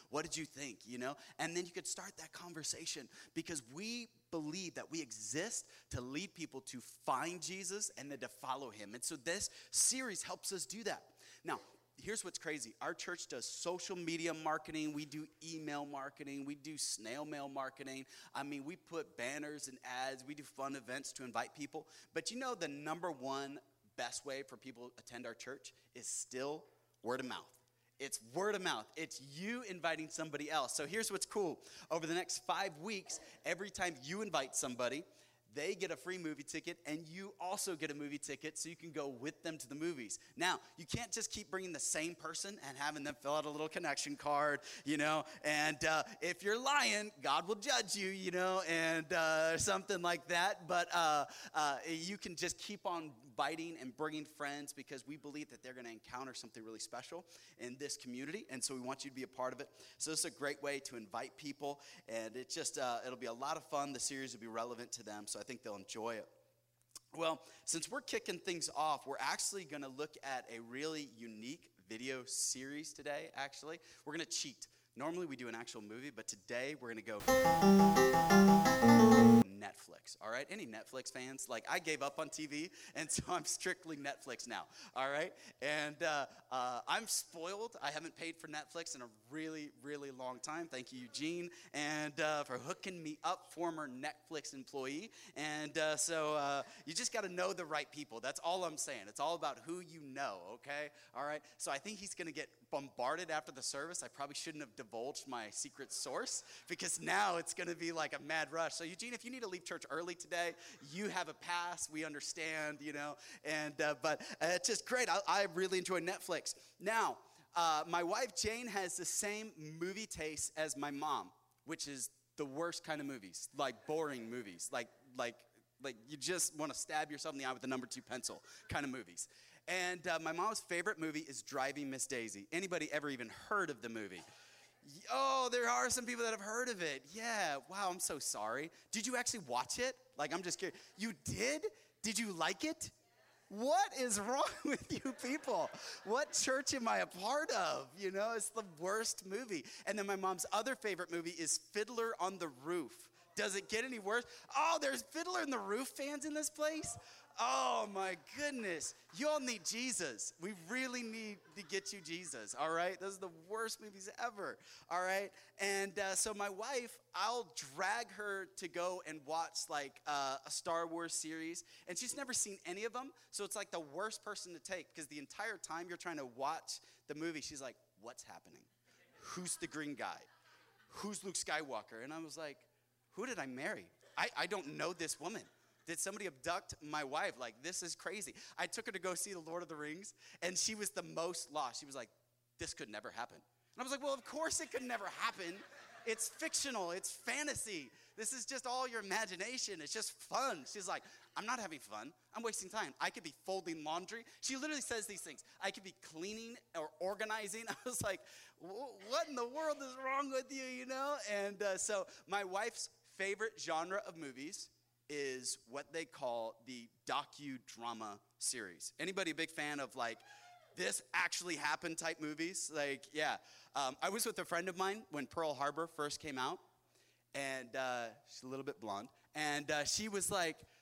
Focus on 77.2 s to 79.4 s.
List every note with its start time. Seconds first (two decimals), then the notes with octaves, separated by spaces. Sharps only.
77.28 C4 C5
77.45 E3
77.62 G3
77.79 E3
77.96 C4 G4
78.13 E3
78.30 G3 F4
78.48 E3
78.66 C4 E4
78.82 A#2
78.88 D4
78.99 A3
79.12 C4
79.17 A#2